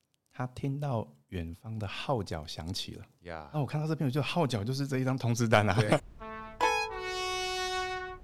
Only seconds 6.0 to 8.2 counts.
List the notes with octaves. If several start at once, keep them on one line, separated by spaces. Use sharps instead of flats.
A3
A4 B4 G#5
F#4